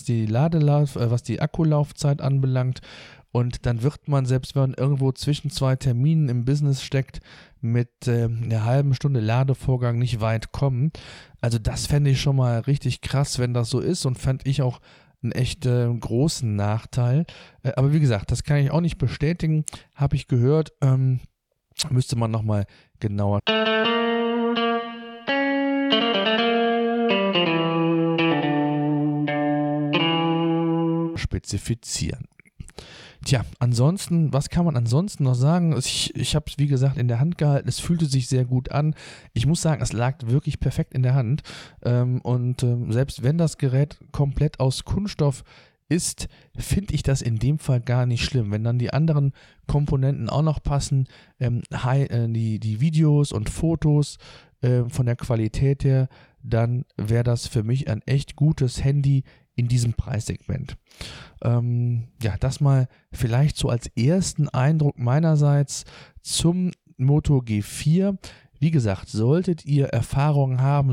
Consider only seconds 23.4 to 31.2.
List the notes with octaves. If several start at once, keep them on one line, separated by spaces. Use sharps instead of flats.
A3
A3
A#3
A#3
C#4
A3
A#3
G3
A3
A#3
G3
F3
E3
E3
D3
D3
D3
F3
E3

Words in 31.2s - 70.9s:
spezifizieren. Tja, ansonsten, was kann man ansonsten noch sagen? Ich, ich habe es, wie gesagt, in der Hand gehalten. Es fühlte sich sehr gut an. Ich muss sagen, es lag wirklich perfekt in der Hand. Ähm, und ähm, selbst wenn das Gerät komplett aus Kunststoff ist, finde ich das in dem Fall gar nicht schlimm. Wenn dann die anderen Komponenten auch noch passen, ähm, äh, die, die Videos und Fotos äh, von der Qualität her, dann wäre das für mich ein echt gutes Handy in diesem Preissegment. Ähm, ja, das mal vielleicht so als ersten Eindruck meinerseits zum Moto G4. Wie gesagt, solltet ihr Erfahrungen haben,